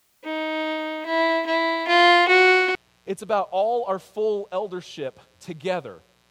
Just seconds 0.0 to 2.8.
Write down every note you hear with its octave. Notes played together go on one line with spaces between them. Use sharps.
D#4
E4
E4
F4
F#4